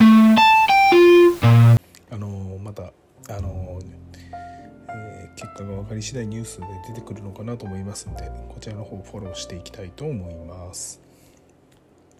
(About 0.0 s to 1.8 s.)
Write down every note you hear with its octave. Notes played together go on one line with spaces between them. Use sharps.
A3
A5
G5
F4
A#2